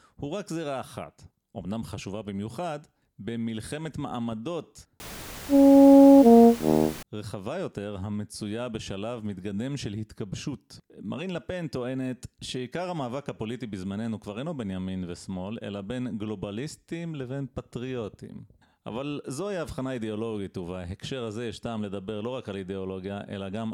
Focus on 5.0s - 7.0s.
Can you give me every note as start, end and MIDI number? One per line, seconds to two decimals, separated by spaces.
5.51 6.20 61
6.24 6.49 58
6.62 6.86 39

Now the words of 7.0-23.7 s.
רחבה יותר המצויה בשלב מתקדם של התגבשות. מרין לפן טוענת שעיקר המאבק הפוליטי בזמננו כבר אינו בין ימין ושמאל, אלא בין גלובליסטים לבין פטריוטים. אבל זוהי הבחנה אידיאולוגית, ובהקשר הזה יש טעם לדבר לא רק על אידיאולוגיה, אלא גם